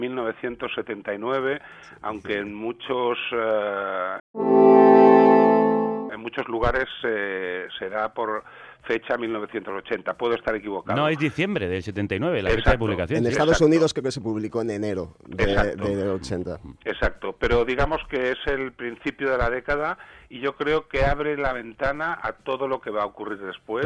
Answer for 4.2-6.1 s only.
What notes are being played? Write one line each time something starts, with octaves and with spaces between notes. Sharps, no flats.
E3 A3 C4 G4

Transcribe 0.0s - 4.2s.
1979, aunque en muchos eh,